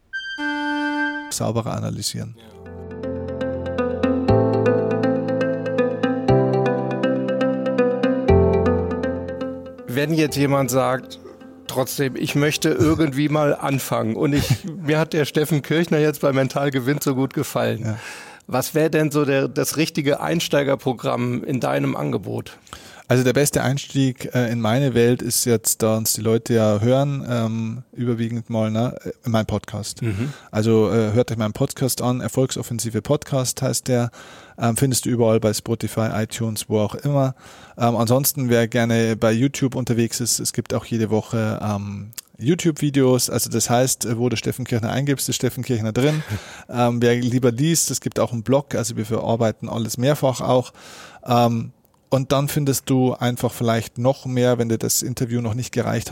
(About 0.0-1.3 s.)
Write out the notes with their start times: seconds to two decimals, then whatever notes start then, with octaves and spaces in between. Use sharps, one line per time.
0.13 G6
0.38 D4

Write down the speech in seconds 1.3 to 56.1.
sauberer analysieren. wenn jetzt jemand sagt, trotzdem, ich möchte irgendwie mal anfangen und ich, mir hat der Steffen Kirchner jetzt bei Mental Gewinnt so gut gefallen. Ja. Was wäre denn so der, das richtige Einsteigerprogramm in deinem Angebot? Also der beste Einstieg äh, in meine Welt ist jetzt, da uns die Leute ja hören, ähm, überwiegend mal ne, äh, mein Podcast. Also äh, hört euch meinen Podcast an, Erfolgsoffensive Podcast heißt der, ähm, findest du überall bei Spotify, iTunes, wo auch immer. Ähm, ansonsten, wer gerne bei YouTube unterwegs ist, es gibt auch jede Woche ähm, YouTube-Videos, also das heißt, äh, wo du Steffen Kirchner eingibst, ist Steffen Kirchner drin. Ähm, wer lieber liest, es gibt auch einen Blog, also wir verarbeiten alles mehrfach auch. Ähm, und dann findest du einfach vielleicht noch mehr, wenn dir das Interview noch nicht gereicht